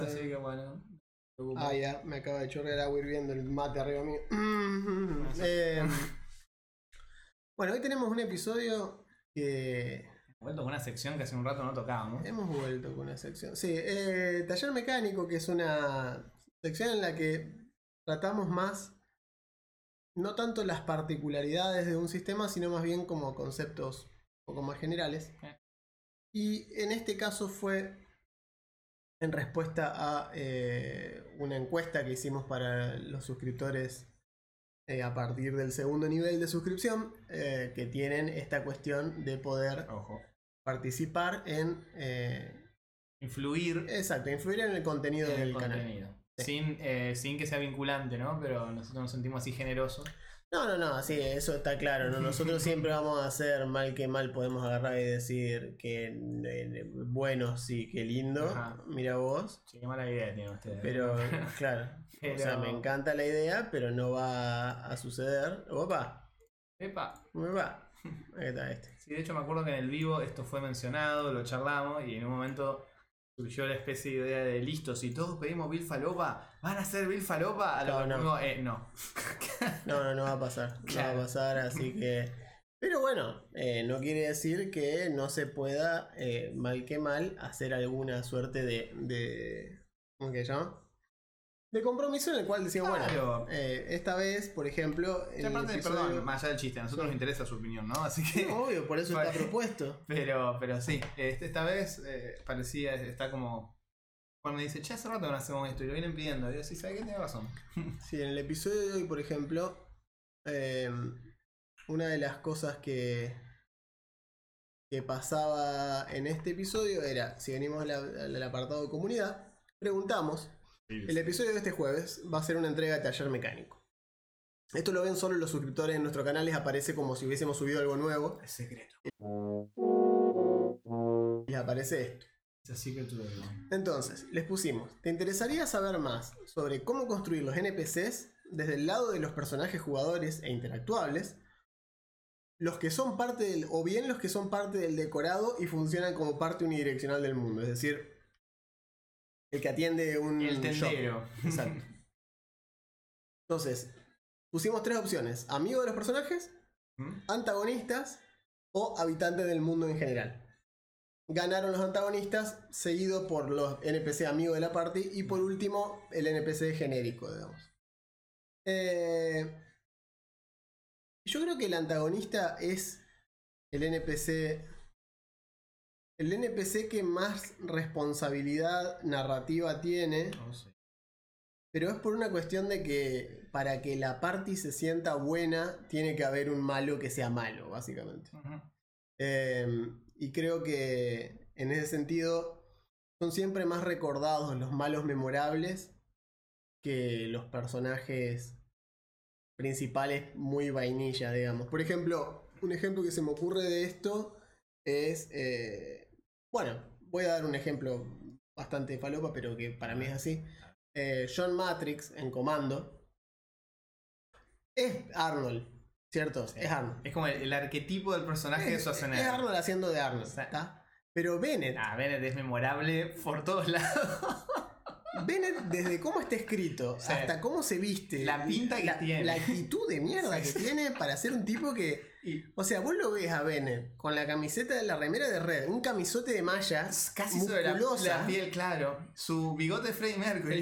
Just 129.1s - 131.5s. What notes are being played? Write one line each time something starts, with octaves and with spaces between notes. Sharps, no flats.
G#2
G#3 A#3 B3 F#4
A2 F#3 B3 F4 F#4
A#2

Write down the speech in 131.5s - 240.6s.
les aparece esto. Es así que tú Entonces, les pusimos, ¿te interesaría saber más sobre cómo construir los NPCs desde el lado de los personajes jugadores e interactuables? Los que son parte del, o bien los que son parte del decorado y funcionan como parte unidireccional del mundo, es decir, el que atiende un El shop. Exacto. Entonces, pusimos tres opciones, amigo de los personajes, ¿Mm? antagonistas o habitantes del mundo en general. Ganaron los antagonistas, seguido por los NPC amigos de la party y por último el NPC genérico, digamos. Eh, yo creo que el antagonista es el NPC. El NPC que más responsabilidad narrativa tiene. Sé. Pero es por una cuestión de que para que la party se sienta buena, tiene que haber un malo que sea malo, básicamente. Eh, y creo que en ese sentido son siempre más recordados los malos memorables que los personajes principales muy vainilla, digamos. Por ejemplo, un ejemplo que se me ocurre de esto es... eh, bueno, voy a dar un ejemplo bastante falopa, pero que para mí es así. Eh, John Matrix en Comando es Arnold, ¿cierto? Es Arnold. Es como el, el arquetipo del personaje de Es, Schwarzenegger. es Arnold haciendo de Arnold. ¿está? Pero Bennett, Ah, Bennett es memorable por todos lados. Bennett, desde cómo está escrito Sí. hasta cómo se viste, La pinta que la, tiene. la actitud de mierda Sí. que tiene para ser un tipo que. O sea, vos lo ves a Bennett con la camiseta de la remera de red, un camisote de mallas, casi sobre la, musculosa, la piel, claro. Su bigote de Freddie el Mercury.